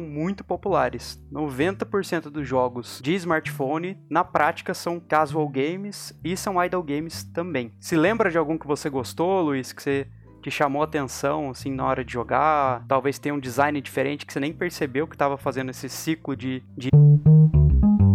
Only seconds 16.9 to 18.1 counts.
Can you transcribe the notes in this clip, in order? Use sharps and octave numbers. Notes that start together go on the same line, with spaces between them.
D3
D#3
D2
C2
G#3
G2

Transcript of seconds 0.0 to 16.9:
muito populares. 90% dos jogos de smartphone, na prática, são casual games e são idle games também. Se lembra de algum que você gostou, Luiz, que você que chamou atenção, assim, na hora de jogar? Talvez tenha um design diferente que você nem percebeu que estava fazendo esse ciclo de, de